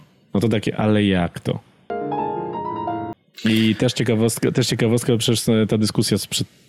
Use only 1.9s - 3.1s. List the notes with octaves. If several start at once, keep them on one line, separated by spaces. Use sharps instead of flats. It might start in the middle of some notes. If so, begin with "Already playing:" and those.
Already playing: G#3 A#3 F5
D3
G#5
G#3 A5
F3
G#3 A#5
B5
A2
A#5
A2 F5